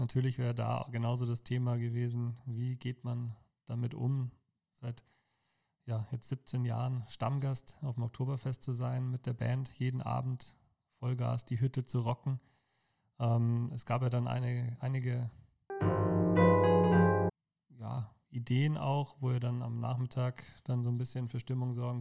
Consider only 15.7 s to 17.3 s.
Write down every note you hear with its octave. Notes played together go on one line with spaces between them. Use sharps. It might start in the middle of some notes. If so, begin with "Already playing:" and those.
Already playing: G4
G#1 G2 F3
G2 F3 G#3 B4
G#4
G#4
G2 F3 G#3 G4